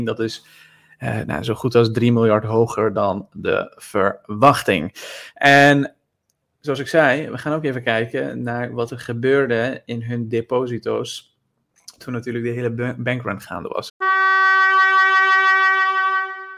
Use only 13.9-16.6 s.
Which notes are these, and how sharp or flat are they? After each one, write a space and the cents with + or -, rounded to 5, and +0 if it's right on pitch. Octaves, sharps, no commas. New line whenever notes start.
G4 -45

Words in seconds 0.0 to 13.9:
Dat is uh, nou, zo goed als 3 miljard hoger dan de verwachting. En zoals ik zei, we gaan ook even kijken naar wat er gebeurde in hun deposito's. Toen natuurlijk de hele bankrun gaande was.